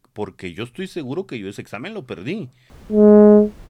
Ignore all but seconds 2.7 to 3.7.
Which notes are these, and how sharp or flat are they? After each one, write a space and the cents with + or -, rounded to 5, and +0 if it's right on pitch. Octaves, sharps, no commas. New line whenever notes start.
G#3 +15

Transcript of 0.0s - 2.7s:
porque yo estoy seguro que yo ese examen lo perdí.